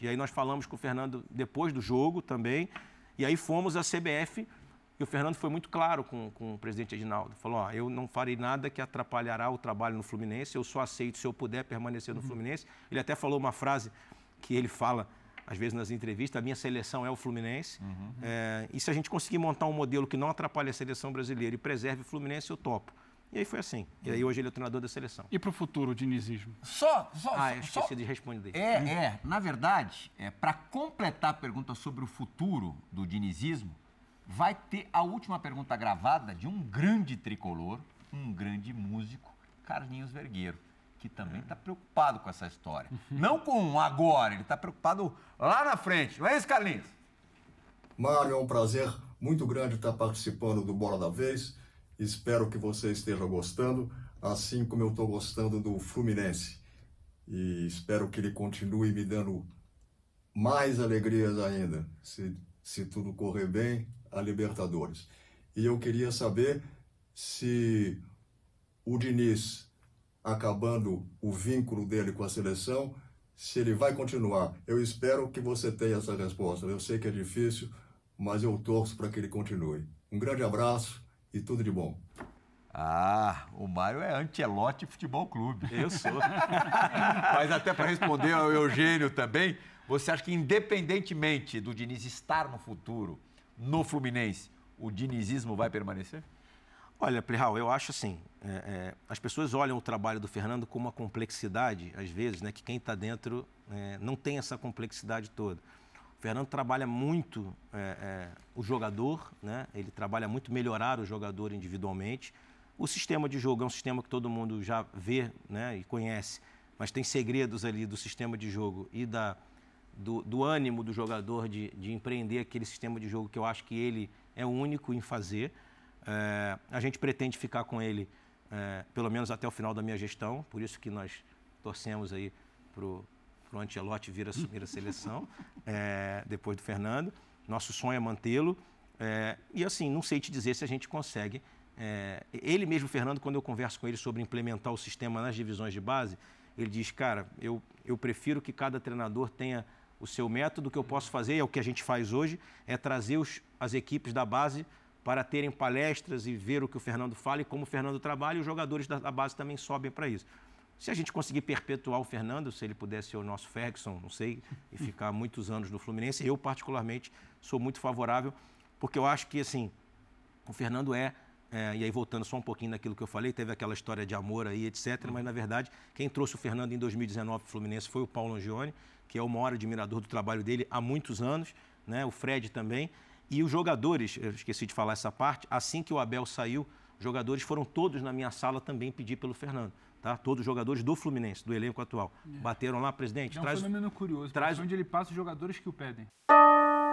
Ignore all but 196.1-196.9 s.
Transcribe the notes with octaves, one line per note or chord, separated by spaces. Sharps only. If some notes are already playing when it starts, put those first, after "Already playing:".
D4 D#5